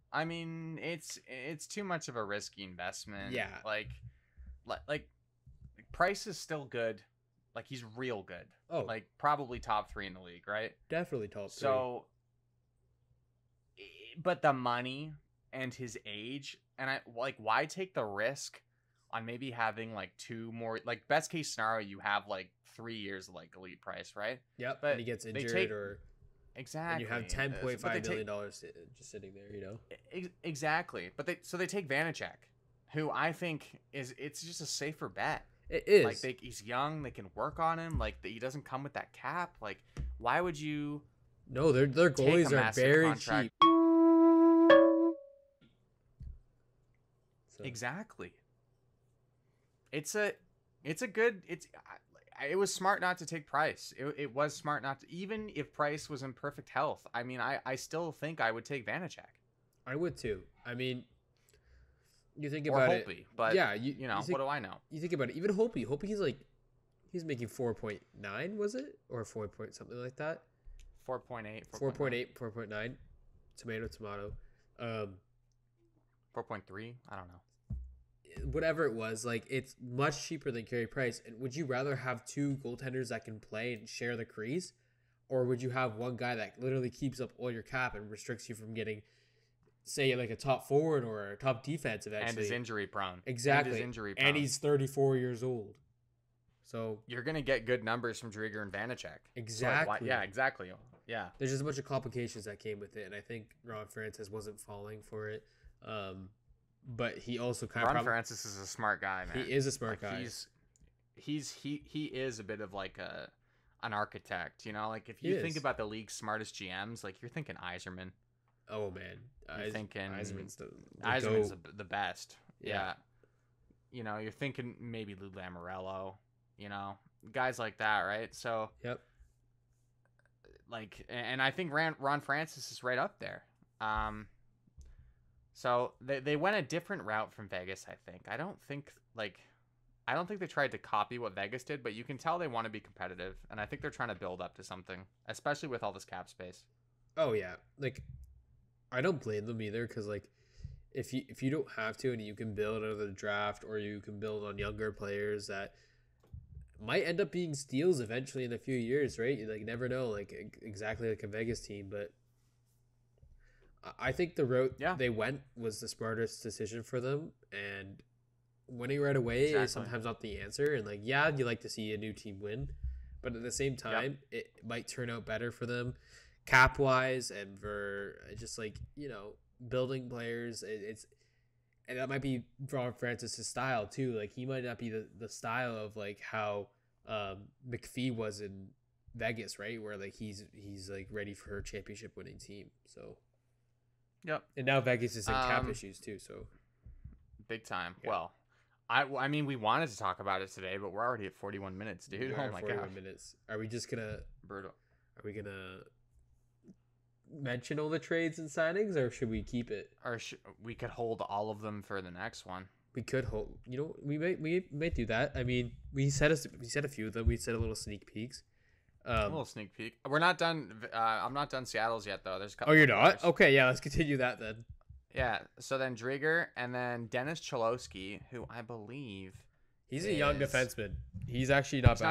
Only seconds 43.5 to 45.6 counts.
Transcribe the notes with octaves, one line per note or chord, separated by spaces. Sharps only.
E4 C#6
C#5 D5 C#6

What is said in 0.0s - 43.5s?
I mean, it's it's too much of a risky investment. Yeah. Like, like, like, Price is still good. Like he's real good. oh, Like probably top three in the league, right? definitely top three. So, but the money and his age, and I like, why take the risk on maybe having like two more? Like best case scenario, you have like three years of like elite price, right? yep, but and he gets injured, take- or Exactly. and you have ten Uh, point five take- dollars just sitting there. You know, Ex- Exactly. But they so they take Vanecek, who I think is it's just a safer bet. It is Like they, he's young, they can work on him. Like he doesn't come with that cap. Like why would you no, their their goalies are very contract?